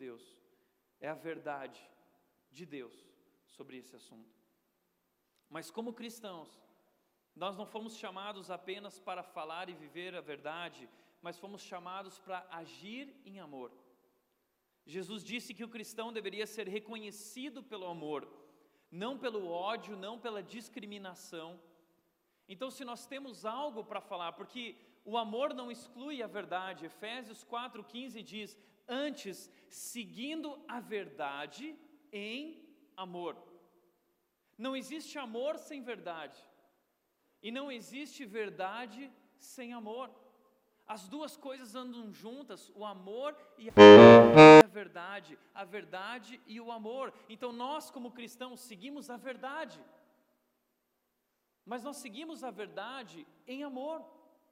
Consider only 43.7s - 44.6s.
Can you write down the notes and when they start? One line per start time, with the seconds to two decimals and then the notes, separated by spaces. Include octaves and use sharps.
43.78 G#2
43.97 A#2
44.36 D#3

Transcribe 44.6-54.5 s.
a verdade, a verdade e o amor. Então nós, como cristãos, seguimos a verdade, mas nós seguimos a verdade em amor.